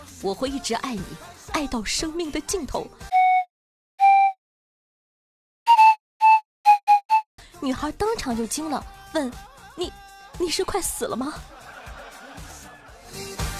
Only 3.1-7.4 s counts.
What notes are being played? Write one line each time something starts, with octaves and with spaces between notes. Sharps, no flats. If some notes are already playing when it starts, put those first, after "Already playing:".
F#5
G5
A#5
A5
A5
G#5
G#5
A5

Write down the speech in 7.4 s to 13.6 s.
女孩当场就惊了，问你你是快死了吗？